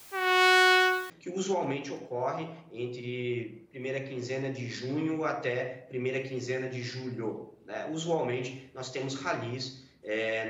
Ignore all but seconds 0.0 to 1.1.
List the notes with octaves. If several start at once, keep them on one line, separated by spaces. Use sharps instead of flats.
F#4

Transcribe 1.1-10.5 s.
que usualmente ocorre entre primeira quinzena de junho até primeira quinzena de julho. Né? Usualmente, nós temos rallies é,